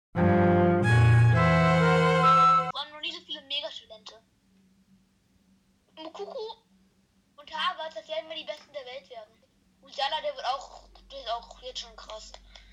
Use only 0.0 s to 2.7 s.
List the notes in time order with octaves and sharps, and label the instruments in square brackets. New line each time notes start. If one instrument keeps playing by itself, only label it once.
[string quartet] G2 [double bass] F3
[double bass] F2 A#2 [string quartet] F#4 G#5
[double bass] E3 [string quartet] C5 F#5 [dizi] E5
[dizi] A#4
E6